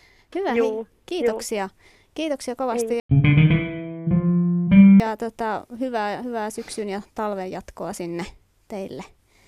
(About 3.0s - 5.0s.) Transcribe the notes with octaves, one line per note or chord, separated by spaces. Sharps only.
C#3
D3
D#3
E3
F3
G3